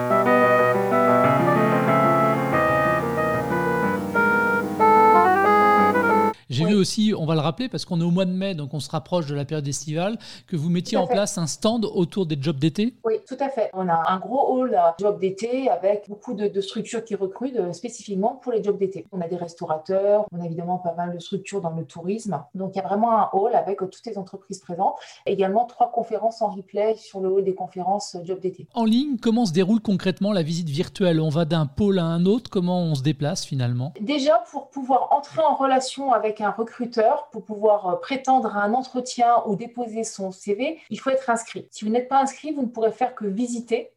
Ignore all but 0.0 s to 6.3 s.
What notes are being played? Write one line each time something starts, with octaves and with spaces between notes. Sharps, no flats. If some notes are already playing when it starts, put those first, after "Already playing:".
Already playing: B2
G3 E5
B3 D#5
B2
B2
G3
B3 E5
B2
C#3
F3
D5
A3 D#5
C4
C#3 E5
F3
A3
C4
E2 D#5
C#3
F3
A#3
E2 D#5
C#3
F3 B4
A#3
G2
D#3
G#3 A#4
B3
G2
D#3
G#3 A4
B3
G2 F4
E3 F#4
G4
G#3 G#4
C4
G2
E3 B4
A#4
G#3 A4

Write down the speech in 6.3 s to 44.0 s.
J'ai vu aussi, on va le rappeler, parce qu'on est au mois de mai, donc on se rapproche de la période estivale, que vous mettiez en place un stand autour des jobs d'été? Oui, tout à fait. On a un gros hall jobs d'été avec beaucoup de, structures qui recrutent euh, spécifiquement pour les jobs d'été. On a des restaurateurs, on a évidemment pas mal de structures dans le tourisme. Donc il y a vraiment un hall avec toutes les entreprises présentes. Également trois conférences en replay sur le hall des conférences jobs d'été. En ligne, comment se déroule concrètement la visite virtuelle? On va d'un pôle à un autre? Comment on se déplace finalement? Déjà, pour pouvoir entrer en relation avec un recruteur, pour pouvoir euh, prétendre à un entretien ou déposer son CV, il faut être inscrit. Si vous n'êtes pas inscrit, vous ne pourrez faire que visiter.